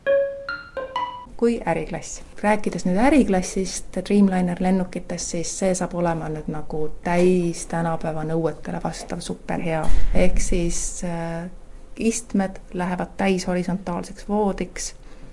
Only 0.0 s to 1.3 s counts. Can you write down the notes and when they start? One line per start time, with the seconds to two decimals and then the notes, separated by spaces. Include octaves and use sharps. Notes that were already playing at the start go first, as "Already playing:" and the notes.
0.07 C#5
0.49 F6
0.77 C5
0.96 B5